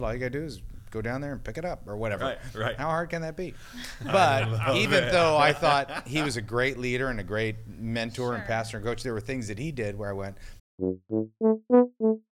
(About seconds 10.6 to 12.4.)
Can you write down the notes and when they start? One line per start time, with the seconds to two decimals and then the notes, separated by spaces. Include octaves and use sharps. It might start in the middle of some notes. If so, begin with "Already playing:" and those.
10.80 F#2
11.11 A2
11.42 A3
11.71 B3
12.02 A3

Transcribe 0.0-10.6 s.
All you gotta do is go down there and pick it up or whatever. Right, right. How hard can that be? But even though I thought he was a great leader and a great mentor and pastor and coach, there were things that he did where I went,